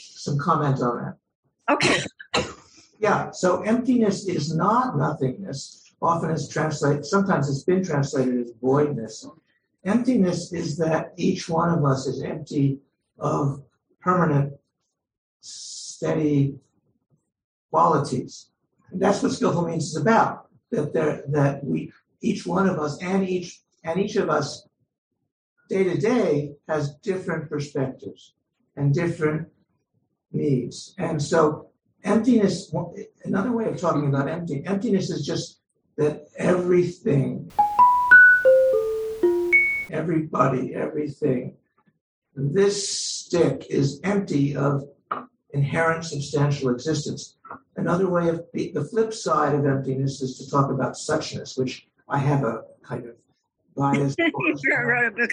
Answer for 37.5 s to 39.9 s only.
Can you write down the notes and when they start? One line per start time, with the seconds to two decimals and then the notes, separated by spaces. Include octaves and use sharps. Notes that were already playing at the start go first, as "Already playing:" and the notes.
37.59 G#5
37.79 B5
38.11 F#6
38.45 C5
38.73 A4
39.23 F4
39.53 C#7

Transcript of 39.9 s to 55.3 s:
everybody, everything. This stick is empty of inherent substantial existence. Another way of the, the flip side of emptiness is to talk about suchness, which I have a kind of bias. you wrote a book